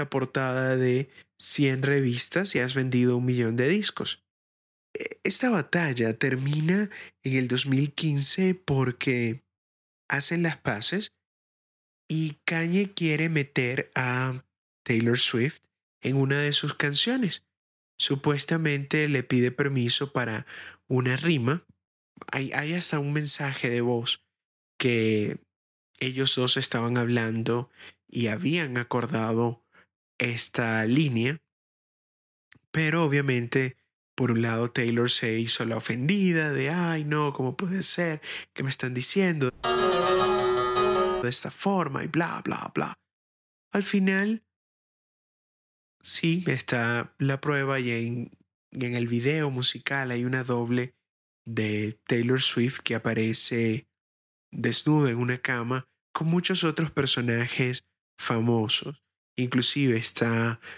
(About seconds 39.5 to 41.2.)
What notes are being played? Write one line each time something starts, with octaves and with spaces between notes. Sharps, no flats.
B2 A#3 A#4
G#3 G#4
F#3
F3 F4
B2 F#3 F#4
B2 G#3 G#4
B2
B2
B2 G#3 G#4
F#3